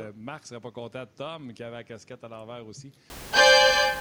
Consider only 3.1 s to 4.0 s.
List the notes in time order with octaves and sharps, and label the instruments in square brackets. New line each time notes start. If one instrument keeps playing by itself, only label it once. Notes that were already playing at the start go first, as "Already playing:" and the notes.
[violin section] C5 D5 G#5 G6